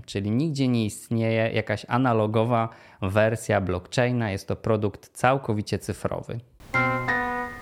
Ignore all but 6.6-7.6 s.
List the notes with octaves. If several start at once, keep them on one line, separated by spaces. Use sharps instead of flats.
B2 C4 F6 C7
B3 A6 A#6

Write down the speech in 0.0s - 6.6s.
czyli nigdzie nie istnieje jakaś analogowa wersja blockchaina, jest to produkt całkowicie cyfrowy.